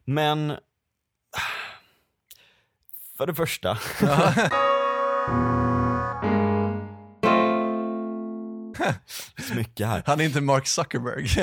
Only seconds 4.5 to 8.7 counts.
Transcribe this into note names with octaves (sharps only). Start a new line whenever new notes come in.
B3 C#4 C#5 D#6 A#6
D#1 E2
G2 G#3 A#3
A3 C4 F4 D#5